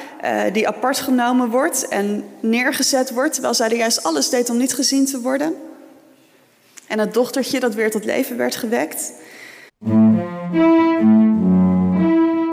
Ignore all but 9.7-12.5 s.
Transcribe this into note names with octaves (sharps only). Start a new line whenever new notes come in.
A2
F3
E4
A3
F#2
E4